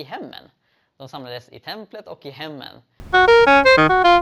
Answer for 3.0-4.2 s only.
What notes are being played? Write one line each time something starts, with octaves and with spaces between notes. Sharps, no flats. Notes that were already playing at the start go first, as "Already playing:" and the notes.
F#4
A#4
C#4
C5
D#3
F#4
F4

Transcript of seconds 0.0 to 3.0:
hemmen. De samlades i templet och i hemmen